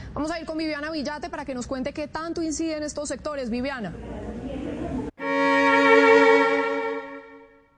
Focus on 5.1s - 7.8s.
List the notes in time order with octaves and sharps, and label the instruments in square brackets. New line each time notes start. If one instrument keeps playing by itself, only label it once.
[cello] C#4 A#4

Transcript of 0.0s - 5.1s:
Vamos a ir con Viviana Villate para que nos cuente qué tanto inciden estos sectores. Viviana.